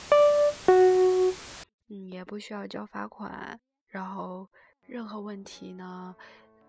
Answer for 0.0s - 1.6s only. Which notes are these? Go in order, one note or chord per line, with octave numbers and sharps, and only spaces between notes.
D5
F#4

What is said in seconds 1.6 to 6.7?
嗯也不需要交罚款，然后任何问题呢。